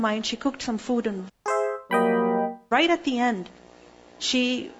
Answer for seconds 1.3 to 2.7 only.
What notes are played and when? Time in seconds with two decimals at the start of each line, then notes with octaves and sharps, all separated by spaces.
1.46 G#4 C5 E5
1.91 F#3 G3 A#3 D#5 G5 B5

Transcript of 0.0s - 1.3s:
mine, she cooked some food and